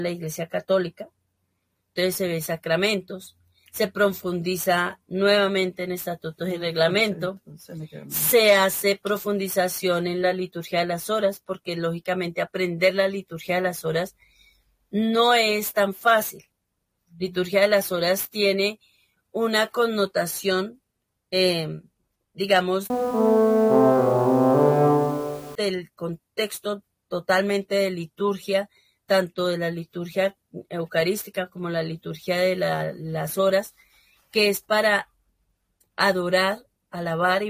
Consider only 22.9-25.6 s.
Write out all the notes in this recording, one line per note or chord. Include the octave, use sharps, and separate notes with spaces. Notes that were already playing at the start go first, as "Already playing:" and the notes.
Already playing: B3
A3
C3
B2
C3
D3